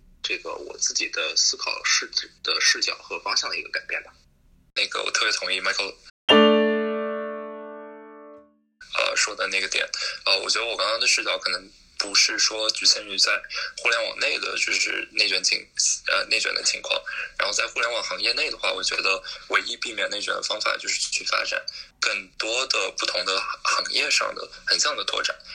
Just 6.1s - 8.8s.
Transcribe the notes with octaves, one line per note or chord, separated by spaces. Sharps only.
A3 D4 D5 F7 G7